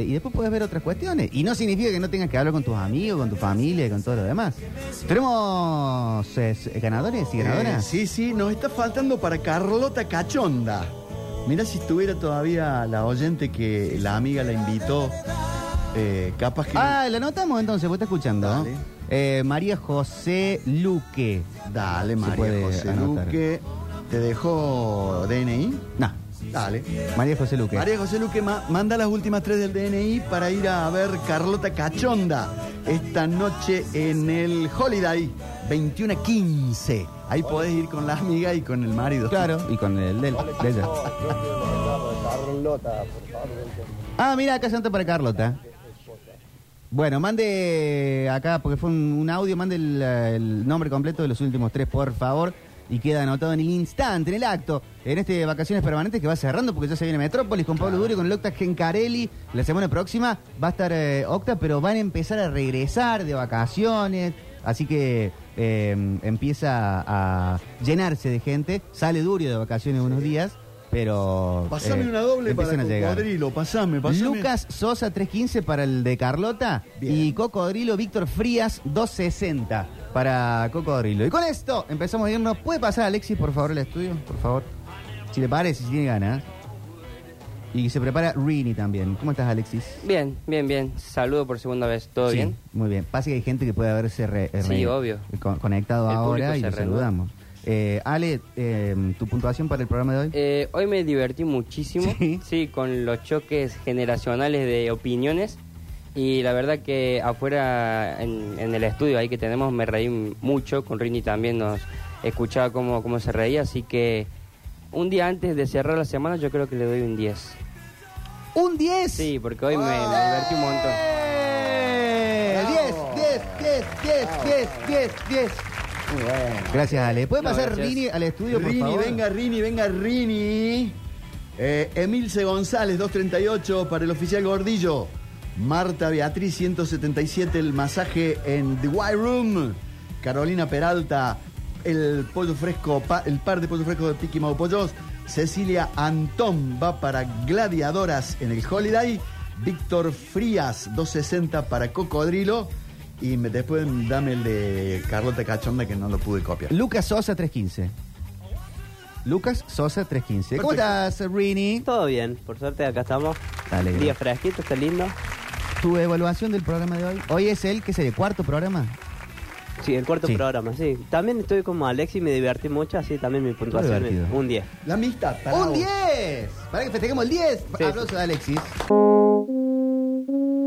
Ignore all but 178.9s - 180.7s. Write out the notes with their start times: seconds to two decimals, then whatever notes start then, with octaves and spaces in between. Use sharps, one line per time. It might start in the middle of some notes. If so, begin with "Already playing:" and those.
Already playing: G#3 C4
179.48 C4
180.29 C#4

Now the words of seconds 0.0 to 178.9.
y después puedes ver otras cuestiones. Y no significa que no tengas que hablar con tus amigos, con tu familia y con todo lo demás. ¿Tenemos eh, ganadores y ganadoras? Eh, sí, sí, nos está faltando para Carlota Cachonda. Mira si estuviera todavía la oyente que la amiga la invitó. eh, capaz que. Ah, la anotamos entonces, vos estás escuchando. Dale. Eh, María José Luque. Dale, María José anotar. Luque. ¿Te dejó DNI? No. Dale. María José Luque. María José Luque ma- manda las últimas tres del DNI para ir a ver Carlota Cachonda esta noche en el Holiday 21 a 15. Ahí podés ir con la amiga y con el marido. Claro, y con el del, de ella. Carlota, por favor. Ah, mira, acá se para Carlota. Bueno, mande acá, porque fue un, un audio, mande el, el nombre completo de los últimos tres, por favor. Y queda anotado en el instante, en el acto, en este Vacaciones Permanentes que va cerrando, porque ya se viene Metrópolis con Pablo Duro y con el Octa Gencarelli. La semana próxima va a estar eh, Octa, pero van a empezar a regresar de vacaciones. Así que eh, empieza a llenarse de gente. Sale Durio de vacaciones unos días, pero. Pasame eh, una doble para. Cocodrilo, pasame, pasame. Lucas Sosa 315 para el de Carlota y Cocodrilo Víctor Frías 260 para Cocodrilo. Y con esto empezamos a irnos. ¿Puede pasar Alexis, por favor, al estudio? Por favor. Si le parece, si tiene ganas. Y se prepara Rini también. ¿Cómo estás, Alexis? Bien, bien, bien. Saludo por segunda vez. ¿Todo Sí, bien? Muy bien. Pasa que hay gente que puede haberse re- Sí, obvio. con- conectado El ahora y se lo saludamos. Eh, Ale, eh, ¿tu puntuación para el programa de hoy? Eh, hoy me divertí muchísimo. Sí. con los choques generacionales de opiniones. Y la verdad que afuera, en, en el estudio ahí que tenemos, me reí mucho. Con Rini también nos escuchaba cómo, cómo se reía. Así que un día antes de cerrar la semana, yo creo que le doy un 10. ¿Un 10? Sí, porque hoy me, me divertí un montón. Eh, 10, 10, 10, 10, 10, 10, 10. Gracias, Ale. ¿Puede No, pasar gracias. Rini al estudio, por Rini, favor? venga, Rini, venga, Rini. Eh, Emilce González, 238 para el oficial Gordillo. Marta Beatriz, 177, el masaje en The White Room. Carolina Peralta, el pollo fresco, pa- el par de pollo fresco de Piqui Mau Pollos. Cecilia Antón va para Gladiadoras en el Holiday. Víctor Frías, 260 para Cocodrilo. Y me- después dame el de Carlota Cachonda que no lo pude copiar. Lucas Sosa 315. Lucas Sosa 315. ¿Cómo Perfecto. estás, Rini? Todo bien, por suerte acá estamos. Dale, Día fresquito, está lindo. ¿Tu evaluación del programa de hoy? Hoy es el que se de cuarto programa. Sí, el cuarto Sí. programa, sí. También estoy como Alexi, me divertí mucho, así también mi puntuación es divertido. un 10. La amistad, ¡Un 10! Para que festejemos el 10. Sí, Aplausos a Alexis.